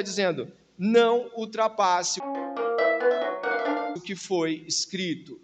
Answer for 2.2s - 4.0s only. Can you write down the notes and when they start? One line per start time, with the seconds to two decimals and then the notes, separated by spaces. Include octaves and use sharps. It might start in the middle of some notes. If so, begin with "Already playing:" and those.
Already playing: C#4
2.35 F3
2.57 A#3
2.78 E4 E5
3.00 B3
3.11 E5
3.21 F#3
3.43 A#3 F#5
3.51 F5
3.59 E5
3.65 D4 F5
3.77 F5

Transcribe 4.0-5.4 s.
o que foi escrito.